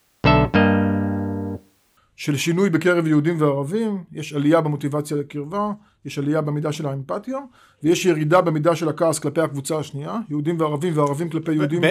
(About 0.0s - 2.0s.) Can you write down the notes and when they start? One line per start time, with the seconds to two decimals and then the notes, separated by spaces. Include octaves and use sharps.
0.24 B1 D3 A4 E5
0.54 G2 G3 A#3 D#5